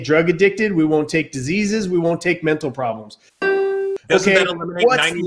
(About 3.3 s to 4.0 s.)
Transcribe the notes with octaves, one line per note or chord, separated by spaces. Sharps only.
G4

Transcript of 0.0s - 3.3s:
drug addicted, we won't take diseases, we won't take mental problems.